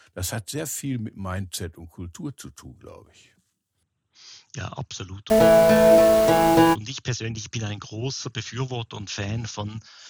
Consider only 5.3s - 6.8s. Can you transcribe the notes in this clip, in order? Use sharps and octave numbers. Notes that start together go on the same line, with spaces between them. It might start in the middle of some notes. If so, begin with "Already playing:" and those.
Already playing: A3
E3
A3
A3
E3
E3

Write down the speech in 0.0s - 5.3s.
Das hat sehr viel mit Mindset und Kultur zu tun, glaube ich. Ja, absolut.